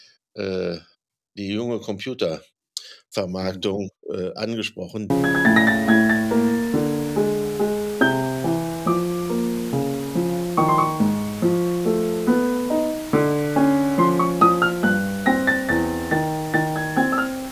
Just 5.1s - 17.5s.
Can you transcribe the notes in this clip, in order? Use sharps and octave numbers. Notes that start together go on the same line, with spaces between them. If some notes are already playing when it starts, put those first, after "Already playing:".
Already playing: C#3 F3
G#6
G#6
A2 A6
A#6
A6
A2 G#6
A6
A#3
D3
G#3
G#3
C3 G6
E3
F3 D6
A#3
C#3
F3
D#3 C#6
C6
C#6
G#2
F3
A3
B3
D#4
D3
C#4
F3 C6
C#6
F3 D#6
F6
G2 F#6
C4 A#6
A6
E2 A6
D#3 A6
D#3 A6
G#6
C4 G#6
E6
F6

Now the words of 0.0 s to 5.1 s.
äh, die junge Computervermarktung äh, angesprochen.